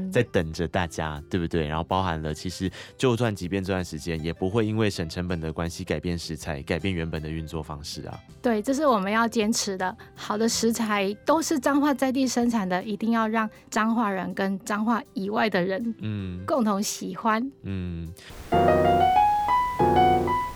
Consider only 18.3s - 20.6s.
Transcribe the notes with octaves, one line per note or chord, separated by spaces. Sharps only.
F2 D#3 F#3 B3 F5
D#5
F5
F#5
G#5
B5
F2 D3 F#3 B3 F4 G#5
F#5
B5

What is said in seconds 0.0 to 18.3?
在等着大家，对不对？然后包含了其实就算即便这段时间，也不会因为省成本的关系改变食材，改变原本的运作方式啊。对，这是我们要坚持的。好的食材都是彰化在地生产的，一定要让彰化人跟彰化以外的人，嗯，共同喜欢。嗯，嗯，